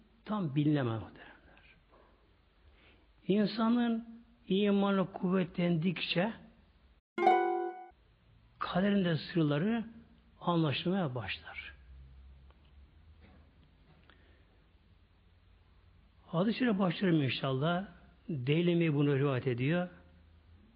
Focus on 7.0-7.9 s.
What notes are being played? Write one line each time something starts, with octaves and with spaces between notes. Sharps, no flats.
F4 G4 B4 F#5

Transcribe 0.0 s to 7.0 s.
tam bilinemez muhtemelenler. İnsanın imanı kuvvetlendikçe